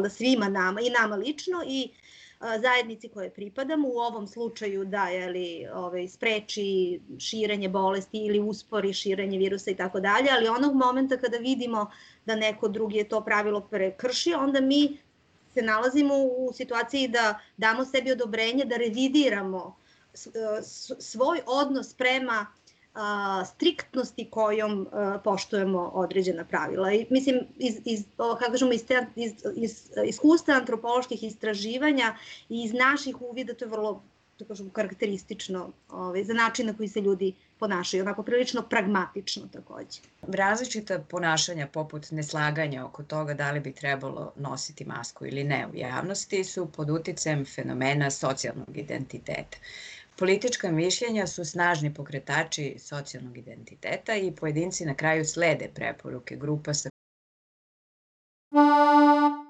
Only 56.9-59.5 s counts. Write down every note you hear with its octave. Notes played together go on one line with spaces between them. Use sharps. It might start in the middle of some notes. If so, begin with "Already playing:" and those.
D4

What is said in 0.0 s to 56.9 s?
da svima nama i nama lično i zajednici koje pripadamo, u ovom slučaju da je li ovaj, spreči širenje bolesti ili uspori širenje virusa i tako dalje, ali onog momenta kada vidimo da neko drugi je to pravilo prekršio, onda mi se nalazimo u situaciji da damo sebi odobrenje da revidiramo svoj odnos prema a, striktnosti kojom a, poštujemo određena pravila. I, mislim, iz, iz, kako kažemo, iz, te, iz, iz iskustva antropoloških istraživanja i iz naših uvida, to je vrlo da kažem, karakteristično ovaj, za način na koji se ljudi ponašaju, onako prilično pragmatično takođe. Različita ponašanja poput neslaganja oko toga da li bi trebalo nositi masku ili ne u javnosti su pod uticajem fenomena socijalnog identiteta. Politička mišljenja su snažni pokretači socijalnog identiteta i pojedinci na kraju slede preporuke grupa sa